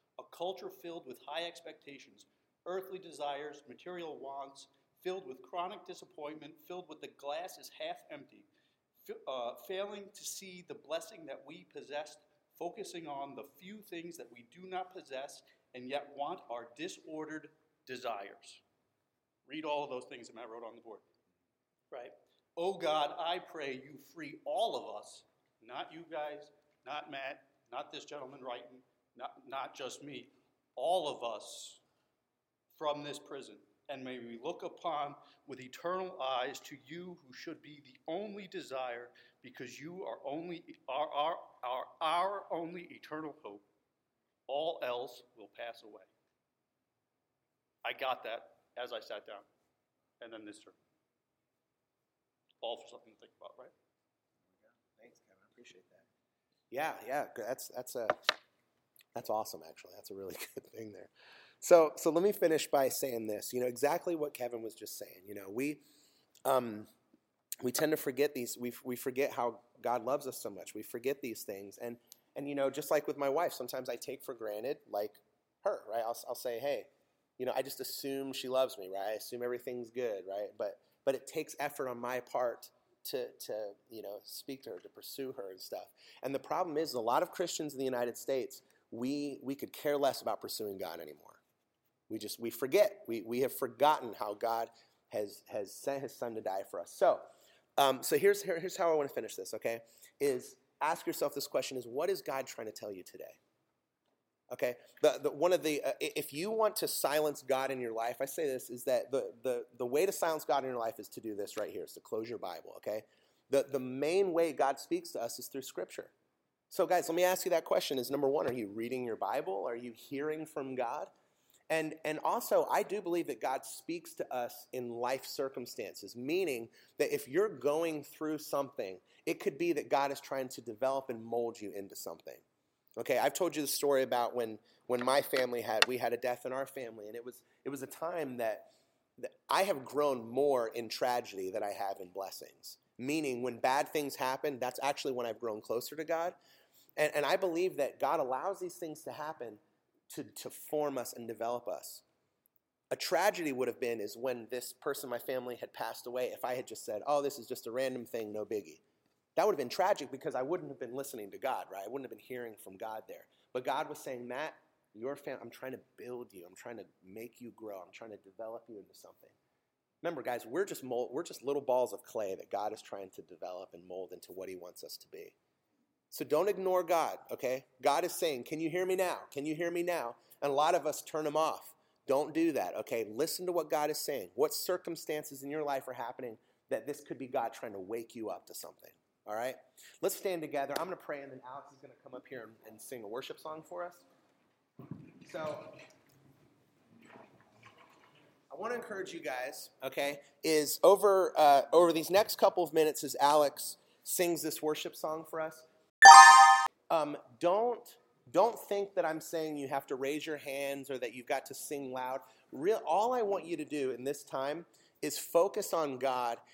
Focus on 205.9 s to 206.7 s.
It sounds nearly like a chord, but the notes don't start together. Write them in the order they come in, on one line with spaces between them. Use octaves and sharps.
A6 G5 A#5 D#6 C6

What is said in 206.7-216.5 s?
um, don't, don't think that I'm saying you have to raise your hands or that you've got to sing loud. Real, all I want you to do in this time is focus on God